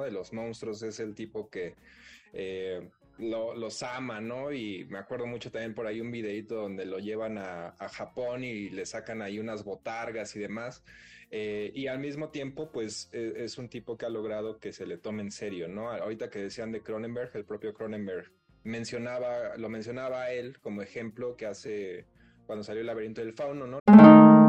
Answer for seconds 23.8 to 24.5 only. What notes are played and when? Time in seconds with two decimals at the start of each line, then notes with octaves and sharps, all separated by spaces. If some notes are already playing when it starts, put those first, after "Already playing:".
23.87 G#3
23.93 A3
23.98 D#3
24.04 D#4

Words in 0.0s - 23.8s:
De los monstruos, es el tipo que eh, lo, los ama, ¿no? Y me acuerdo mucho también por ahí un videito donde lo llevan a, a Japón y le sacan ahí unas botargas y demás. Eh, y al mismo tiempo, pues es, es, un tipo que ha logrado que se le tome en serio, ¿no? Ahorita que decían de Cronenberg, el propio Cronenberg mencionaba, lo mencionaba a él como ejemplo que hace cuando salió el laberinto del fauno, ¿no?